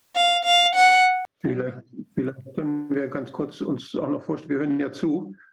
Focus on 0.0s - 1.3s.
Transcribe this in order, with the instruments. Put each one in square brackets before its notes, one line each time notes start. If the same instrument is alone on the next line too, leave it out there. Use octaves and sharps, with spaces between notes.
[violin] F5
F5
F#5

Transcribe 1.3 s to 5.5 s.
Vielleicht, vielleicht können wir ganz kurz uns auch noch vorstellen, wir hören ja zu.